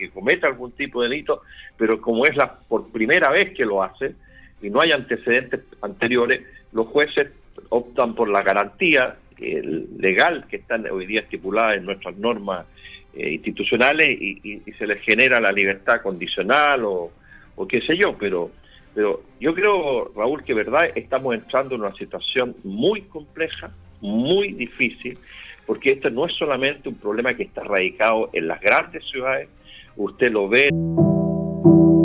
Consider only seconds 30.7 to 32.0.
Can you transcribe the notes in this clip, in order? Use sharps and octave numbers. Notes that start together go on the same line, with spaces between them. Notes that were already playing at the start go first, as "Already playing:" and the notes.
Already playing: E2
E2 E3 G3 E4
E2 E3 G3 E4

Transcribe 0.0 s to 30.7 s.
que cometa algún tipo de delito, pero como es la por primera vez que lo hace, y no hay antecedentes anteriores, los jueces optan por la garantía legal que están hoy día estipuladas en nuestras normas eh, institucionales y, se les genera la libertad condicional o, qué sé yo, pero, pero yo creo, Raúl, que verdad estamos entrando en una situación muy compleja, muy difícil, porque esto no es solamente un problema que está radicado en las grandes ciudades, usted lo ve